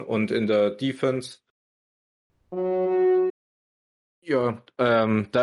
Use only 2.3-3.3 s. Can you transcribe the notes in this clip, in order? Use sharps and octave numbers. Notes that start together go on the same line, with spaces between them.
F#3
F#4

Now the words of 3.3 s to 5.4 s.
Ja, ähm, da